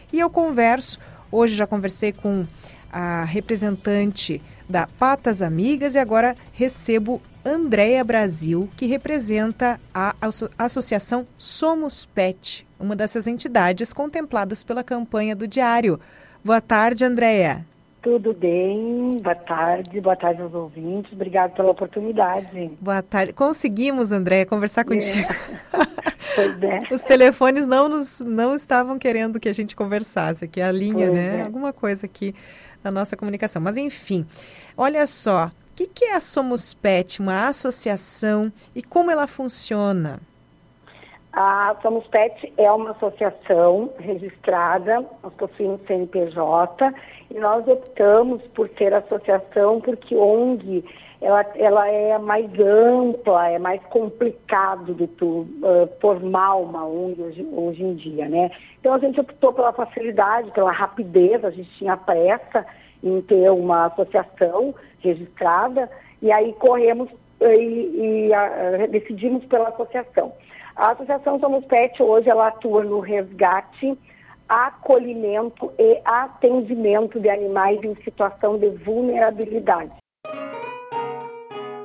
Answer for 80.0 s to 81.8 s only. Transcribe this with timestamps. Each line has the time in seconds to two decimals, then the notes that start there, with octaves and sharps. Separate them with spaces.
80.25 D#5
80.32 B2 G#3 C#4 C#5
80.53 A#4
80.62 B4
80.92 C#3 G#3 B3 A#4
81.20 A#4
81.50 C#3 G#3 B3 G#4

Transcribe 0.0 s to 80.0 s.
E eu converso, hoje já conversei com a representante da Patas Amigas e agora recebo Andréia Brasil, que representa a asso- associação Somos Pet, uma dessas entidades contempladas pela campanha do Diário. Boa tarde, Andréia. Tudo bem, boa tarde, boa tarde aos ouvintes, obrigado pela oportunidade. Boa tarde. Conseguimos, Andréia, conversar contigo. Pois é. Os telefones não nos não estavam querendo que a gente conversasse, aqui a linha, Pois né? é. Alguma coisa aqui na nossa comunicação. Mas enfim, olha só, o que, que é a Somos Pet, uma associação e como ela funciona? A Somos Pet é uma associação registrada, nós possuímos CNPJ e nós optamos por ter associação porque ONG ela, ela é mais ampla, é mais complicado do que uh, formar uma ONG hoje, hoje em dia, né? Então a gente optou pela facilidade, pela rapidez, a gente tinha pressa em ter uma associação registrada e aí corremos e, e, ah, decidimos pela associação. A Associação Somos Pet hoje ela atua no resgate, acolhimento e atendimento de animais em situação de vulnerabilidade.